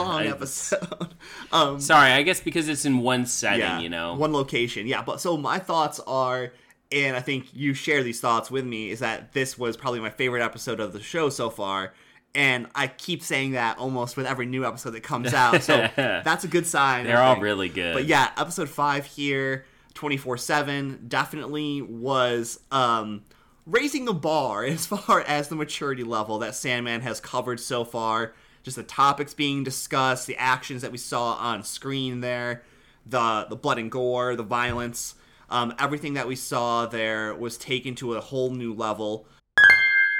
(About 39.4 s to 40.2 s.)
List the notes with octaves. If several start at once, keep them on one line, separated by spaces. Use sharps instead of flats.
G#6
G6
C7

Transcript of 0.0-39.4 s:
long I- episode. um, Sorry, I guess because it's in one setting, yeah, you know. one location. Yeah, but so my thoughts are, and I think you share these thoughts with me, is that this was probably my favorite episode of the show so far. And I keep saying that almost with every new episode that comes out. So that's a good sign. They're all really good. But yeah, episode five here, 24 7, definitely was um, raising the bar as far as the maturity level that Sandman has covered so far. Just the topics being discussed, the actions that we saw on screen there, the, the blood and gore, the violence, um, everything that we saw there was taken to a whole new level.